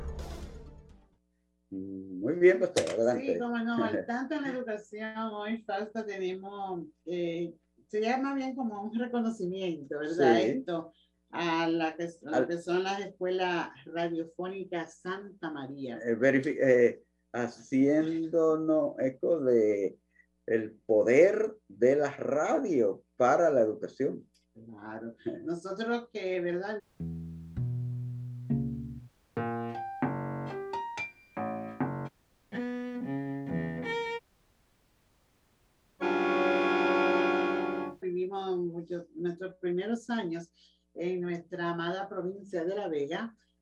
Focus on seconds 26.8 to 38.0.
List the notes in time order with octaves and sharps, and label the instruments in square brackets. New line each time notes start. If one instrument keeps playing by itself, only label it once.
[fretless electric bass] E2
[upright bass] B2
[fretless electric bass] C#2 C#3 A#3
[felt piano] A#2
G5
F#1
G4
A#5
D7
A1
F#1
[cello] B3
C#3
E2
A#4
[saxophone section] G2 D3 F#3 C#4 F4 C#5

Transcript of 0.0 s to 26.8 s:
Muy bien, pues adelante. Sí, como no, al tanto en la educación, hoy falta tenemos eh, se llama bien como un reconocimiento, ¿verdad? Esto a la que, son las escuelas radiofónicas Santa María. Eh, eh, haciéndonos eco de el poder de la radio para la educación. Claro. Nosotros que, ¿verdad?